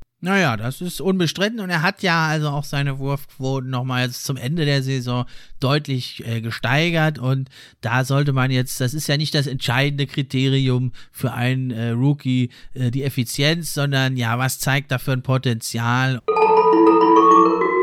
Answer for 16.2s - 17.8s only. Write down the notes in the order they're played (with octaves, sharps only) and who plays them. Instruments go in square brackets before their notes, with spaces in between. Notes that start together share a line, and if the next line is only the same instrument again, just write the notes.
[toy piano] A4
A5
A4 A#5
A4 B5
E4 B5
A4 A#5
E4 B5
A4 C#6
E4 D6
A#4
F#4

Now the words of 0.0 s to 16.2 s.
Naja, das ist unbestritten und er hat ja also auch seine Wurfquoten nochmal jetzt zum Ende der Saison deutlich äh, gesteigert und da sollte man jetzt, das ist ja nicht das entscheidende Kriterium für einen äh, Rookie, äh, die Effizienz, sondern ja, was zeigt da für ein Potenzial